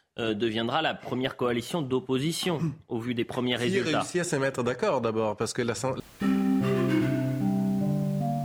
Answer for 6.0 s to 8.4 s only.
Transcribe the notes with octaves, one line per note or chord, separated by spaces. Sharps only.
G3 C4
C3 G4
F4
D#4
C3 D4
G3
D3
A#3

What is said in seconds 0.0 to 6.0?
euh, deviendra la première coalition d'opposition au vu des premiers résultats. Il réussit à se mettre d'accord d'abord, parce que la,